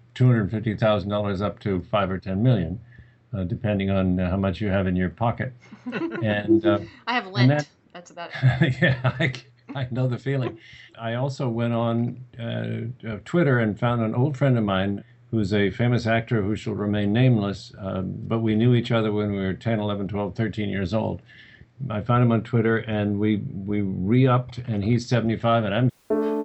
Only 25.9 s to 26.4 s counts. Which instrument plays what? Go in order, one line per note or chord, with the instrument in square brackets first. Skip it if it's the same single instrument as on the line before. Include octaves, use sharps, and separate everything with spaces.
[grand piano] A3 [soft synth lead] D4